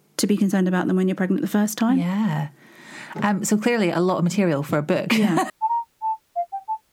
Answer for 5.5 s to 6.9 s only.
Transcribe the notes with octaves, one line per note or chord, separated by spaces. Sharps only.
A5
A#5
A5
F5
G5
A5